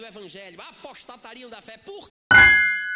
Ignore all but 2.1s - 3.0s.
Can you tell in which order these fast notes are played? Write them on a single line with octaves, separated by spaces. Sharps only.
F#6 C7 G#6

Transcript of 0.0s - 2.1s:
do Evangelho, apostatariam da fé. Por